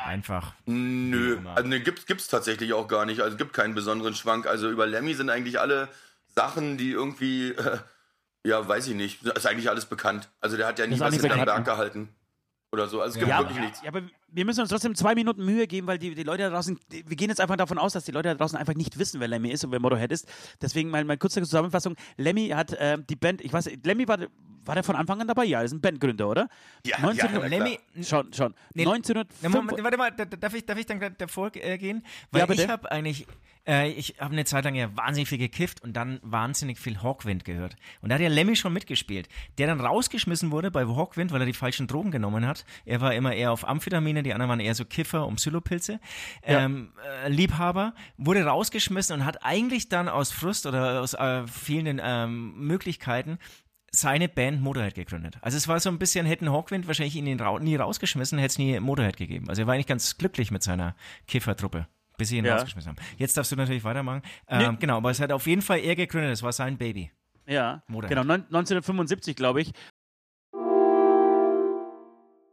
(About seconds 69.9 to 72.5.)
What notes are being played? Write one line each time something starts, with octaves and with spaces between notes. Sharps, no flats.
A#3 E4 F4 G4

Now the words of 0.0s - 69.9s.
einfach? Nö, also ne, gibt's gibt's tatsächlich auch gar nicht. Also es gibt keinen besonderen Schwank. Also über Lemmy sind eigentlich alle Sachen, die irgendwie, äh, ja, weiß ich nicht, ist eigentlich alles bekannt. Also der hat ja nie was hinterm Berg ne? gehalten oder so. Also es gibt Ja, wirklich aber, nichts. ja, aber wir müssen uns trotzdem zwei Minuten Mühe geben, weil die, die Leute da draußen, die, wir gehen jetzt einfach davon aus, dass die Leute da draußen einfach nicht wissen, wer Lemmy ist und wer Motorhead ist. Deswegen mal, mal kurze Zusammenfassung. Lemmy hat äh, die Band, ich weiß, Lemmy war, war der von Anfang an dabei? Ja, ist ein Bandgründer, oder? Ja, 19, ja, klar. Lemmy, Schon, schon. Nee, 1905. Na, Moment, warte mal, da- da- darf ich, darf ich dann gleich davor äh, gehen? Weil Ja, ich habe eigentlich, äh, ich habe eine Zeit lang ja wahnsinnig viel gekifft und dann wahnsinnig viel Hawkwind gehört. Und da hat ja Lemmy schon mitgespielt, der dann rausgeschmissen wurde bei Hawkwind, weil er die falschen Drogen genommen hat. Er war immer eher auf Amphetamine, die anderen waren eher so Kiffer um Psilopilze. Ähm, äh, Liebhaber, wurde rausgeschmissen und hat eigentlich dann aus Frust oder aus äh, fehlenden ähm, Möglichkeiten seine Band Motorhead gegründet. Also es war so ein bisschen, hätten Hawkwind wahrscheinlich ihn nie rausgeschmissen, hätte es nie Motorhead gegeben. Also er war eigentlich ganz glücklich mit seiner Kiffertruppe, bis sie ihn Ja. rausgeschmissen haben. Jetzt darfst du natürlich weitermachen. Ähm, Nee. Genau, aber es hat auf jeden Fall er gegründet, es war sein Baby. Ja, Motorhead. genau, neun- 1975, glaube ich.